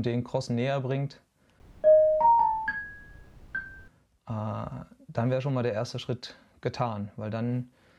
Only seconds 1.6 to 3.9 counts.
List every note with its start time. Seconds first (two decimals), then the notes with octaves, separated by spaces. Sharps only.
1.84 D#5
2.20 A#5
2.39 A5
2.68 G#6
3.55 G6